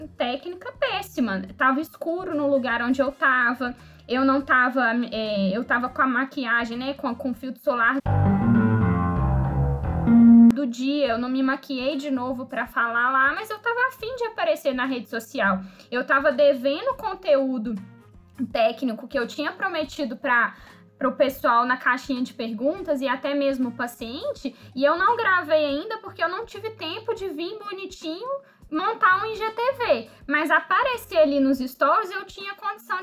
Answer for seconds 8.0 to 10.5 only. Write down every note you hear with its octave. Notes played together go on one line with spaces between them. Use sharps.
G1
G3
A#2
A2
F2
C2
C#2
E1
A#3